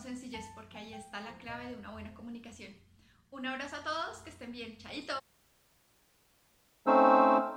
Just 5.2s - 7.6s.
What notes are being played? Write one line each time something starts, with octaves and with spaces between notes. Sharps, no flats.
A3 C4 C#4 D#4 C5 E6